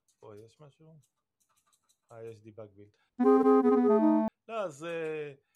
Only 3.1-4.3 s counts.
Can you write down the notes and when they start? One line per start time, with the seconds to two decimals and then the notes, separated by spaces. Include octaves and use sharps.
3.19 B3
3.24 C4 G#4
3.39 A4
3.43 C4 G#4
3.63 B3 G#4
3.71 C4
3.75 B3
3.83 G#4
3.89 A3
4.01 D#4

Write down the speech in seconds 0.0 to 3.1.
פה יש משהו? אה, יש דיבאג בילד.